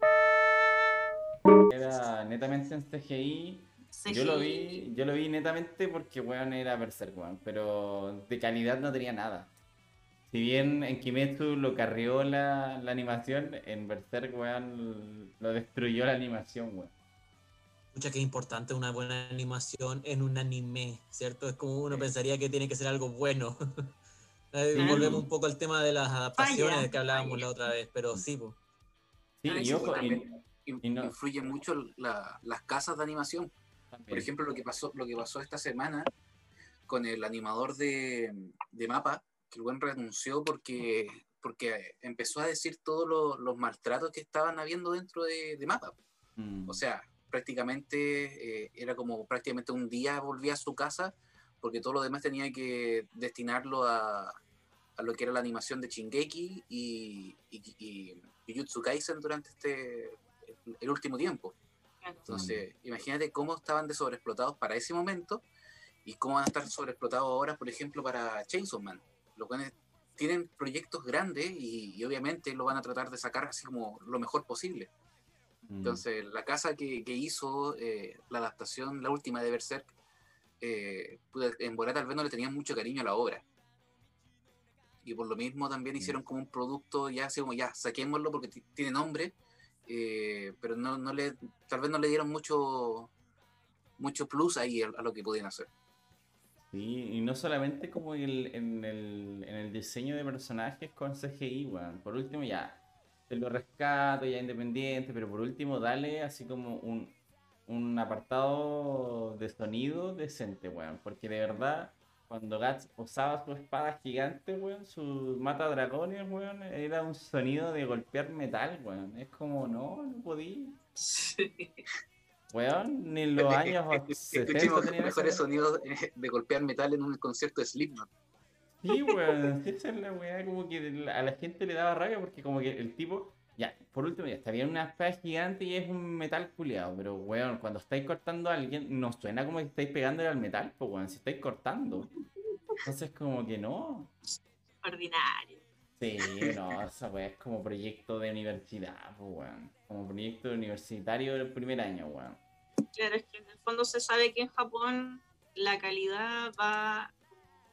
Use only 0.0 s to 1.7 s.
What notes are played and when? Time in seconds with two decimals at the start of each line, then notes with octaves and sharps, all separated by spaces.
0.03 A4 D#5
1.45 G3 D#4 E4 G#4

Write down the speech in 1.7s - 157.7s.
era netamente en CGI, yo lo vi, yo lo vi netamente porque weón era Berserk, weón, pero de calidad no tenía nada. Si bien en Kimetsu lo carrió la, la animación, en Berserk, weón, lo destruyó la animación, weón. Mucha que es importante una buena animación en un anime, ¿cierto? Es como uno Sí. pensaría que tiene que ser algo bueno. Claro. Volvemos un poco al tema de las adaptaciones Falla, que hablábamos falla. la otra vez, pero sí, pues. Sí, Ah, y ojo, también. Y no- Influye mucho la- las casas de animación. Por ejemplo, lo que pasó, lo que pasó esta semana con el animador de, de mapa, que el buen renunció porque, porque empezó a decir todos los, los maltratos que estaban habiendo dentro de, de mapa. Mm. O sea, prácticamente eh, era como prácticamente un día volvía a su casa porque todo lo demás tenía que destinarlo a, a lo que era la animación de Shingeki y, y, y Jujutsu Kaisen durante este el, último tiempo. Entonces, imagínate cómo estaban de sobreexplotados para ese momento y cómo van a estar sobreexplotados ahora, por ejemplo, para Chainsaw Man. Los cuales tienen proyectos grandes y, y obviamente lo van a tratar de sacar así como lo mejor posible. Mm. Entonces, la casa que, que hizo eh, la adaptación, la última de Berserk, eh, en Borat tal vez no le tenían mucho cariño a la obra. Y por lo mismo también hicieron como un producto, ya así como ya, saquémoslo porque ti- tiene nombre, eh, pero no, no le, tal vez no le dieron mucho, mucho plus ahí a, a lo que podían hacer. Sí, y no solamente como el- en, el, en el diseño de personajes con CGI, weón. Por último, ya, te lo rescato, ya independiente, pero por último, dale así como un, un apartado de sonido decente, weón. Porque de verdad, cuando Guts usaba su espada gigante, weón, su mata dragones, weón, era un sonido de golpear metal, weón. Es como, no, no podía. Weón, ni en los años 70 Escuchemos tenían mejores sonidos de golpear metal en un concierto de Slipknot. Sí, weón, esa es la weá, como que a la gente le daba rabia porque como que el tipo, ya, por último, ya está bien una espada gigante y es un metal culeado, pero weón, cuando estáis cortando a alguien, no suena como que estáis pegándole al metal, pues weón, si estáis cortando. Entonces como que no. Ordinario. Sí, no, esa weá es como proyecto de universidad, pues weón. Como proyecto universitario del primer año, weón. Claro, es que en el fondo se sabe que en Japón la calidad va